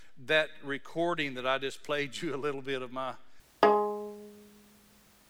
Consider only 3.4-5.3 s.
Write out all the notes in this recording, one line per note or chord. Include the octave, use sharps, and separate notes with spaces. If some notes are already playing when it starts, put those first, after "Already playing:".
G#3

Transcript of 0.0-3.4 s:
That recording that I just played you a little bit of my